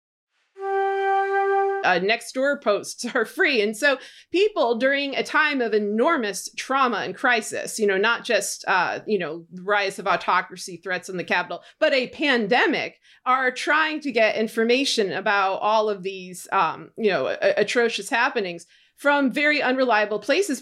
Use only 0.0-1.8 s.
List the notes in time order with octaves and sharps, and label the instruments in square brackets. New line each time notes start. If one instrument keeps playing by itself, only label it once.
[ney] G4